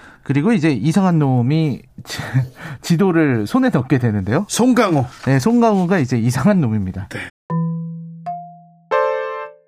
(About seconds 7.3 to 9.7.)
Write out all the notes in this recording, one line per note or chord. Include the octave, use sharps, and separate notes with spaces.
E3
F5
A4 C5 D5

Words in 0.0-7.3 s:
그리고 이제 이상한 놈이 지- 지도를 손에 넣게 되는데요. 송강호. 네, 송강호가 이제 이상한 놈입니다.